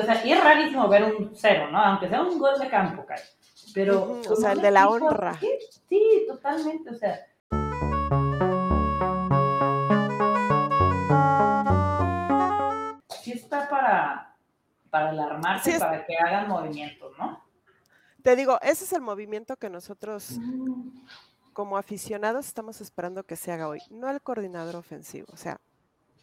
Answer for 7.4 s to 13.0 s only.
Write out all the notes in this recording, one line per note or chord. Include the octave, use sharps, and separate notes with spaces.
D2 A4
B4
D2
C#5
C#3 C#5
D5
F#3
C#5
D2
F#3
C#3 C#5
C#3
G#3 D5
B4
G#3 C#5
B4
D3 C#5
C#5
F#2
B4
D3 C#4
G#3
C#4
F#2 D4
F#2 F4
C#4 G#4
F#4
G#4
C#4
A4